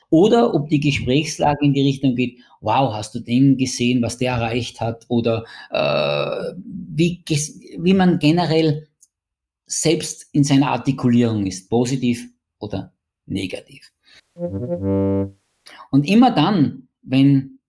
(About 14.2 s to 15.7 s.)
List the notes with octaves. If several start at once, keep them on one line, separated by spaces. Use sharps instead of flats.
F3
G2
B2
F3
G2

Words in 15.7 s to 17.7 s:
Und immer dann, wenn